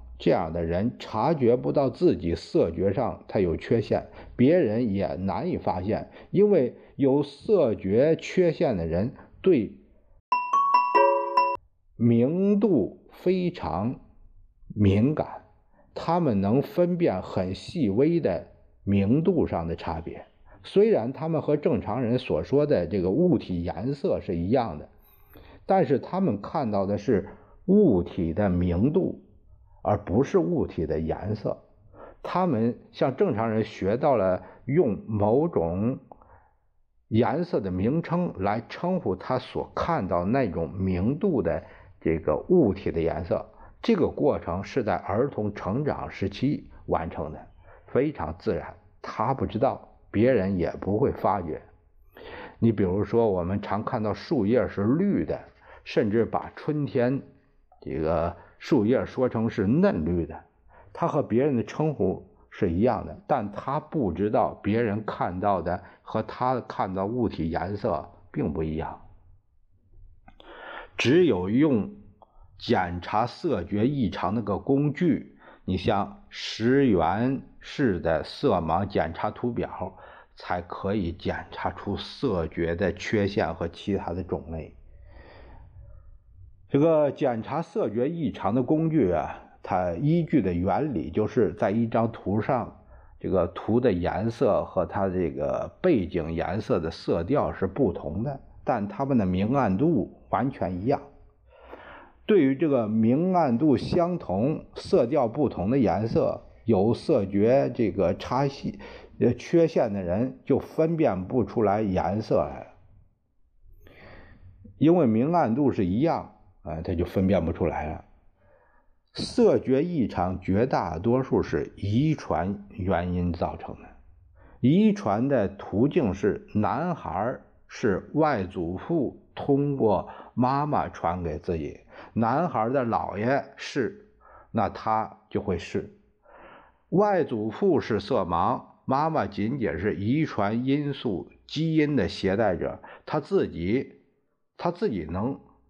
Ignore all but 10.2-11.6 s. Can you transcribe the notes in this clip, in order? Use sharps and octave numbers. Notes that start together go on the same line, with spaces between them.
B5
C#6
B5
F4 G#4 C#5 B5
B5